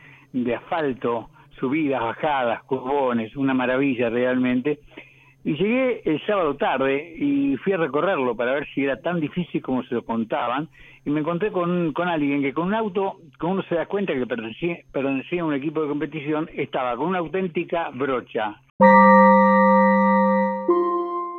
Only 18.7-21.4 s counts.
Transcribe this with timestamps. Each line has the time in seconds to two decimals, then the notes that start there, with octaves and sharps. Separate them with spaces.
18.80 G3 C5 A#5 D6 A#6 B6
20.68 F4 C6